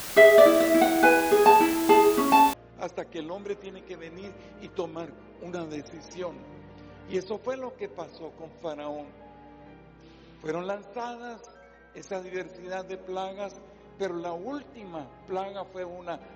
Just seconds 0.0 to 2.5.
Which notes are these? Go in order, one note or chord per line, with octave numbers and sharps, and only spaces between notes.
G#4 E5
D5
E4
E5
E4
F#5
B4 G#5
G#4
A5
E4
G#4 A5
C#4
A5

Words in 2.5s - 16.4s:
hasta que el hombre tiene que venir y tomar una decisión. Y eso fue lo que pasó con Faraón. Fueron lanzadas esa diversidad de plagas, pero la última plaga fue una